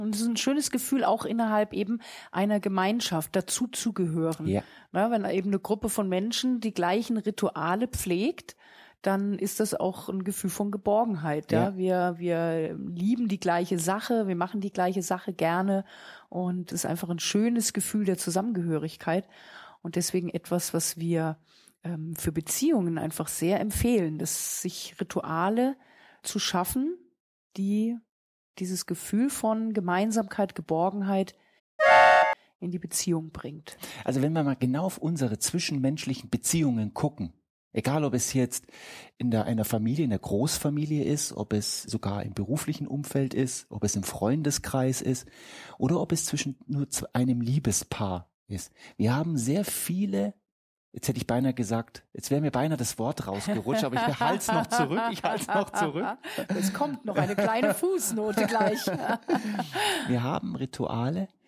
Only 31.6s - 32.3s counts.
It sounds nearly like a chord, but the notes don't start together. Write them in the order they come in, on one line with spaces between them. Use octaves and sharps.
D#5 C#5 F5 F#5 A5